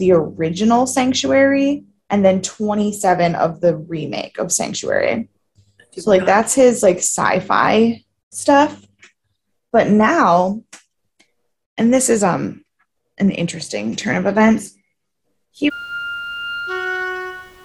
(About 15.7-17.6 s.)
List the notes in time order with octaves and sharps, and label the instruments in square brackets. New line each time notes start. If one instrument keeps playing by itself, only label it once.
[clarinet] F6
[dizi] F#4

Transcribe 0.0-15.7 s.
the original Sanctuary, and then 27 of the remake of Sanctuary. So like that's his like sci-fi stuff. But now, and this is um an interesting turn of events. He